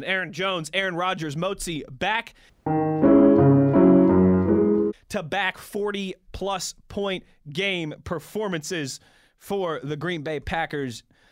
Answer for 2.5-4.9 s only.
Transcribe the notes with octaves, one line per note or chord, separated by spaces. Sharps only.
D#3
G#3 C#4 E4
C#3
F#3 C#4 E4
F#2
E3 G#3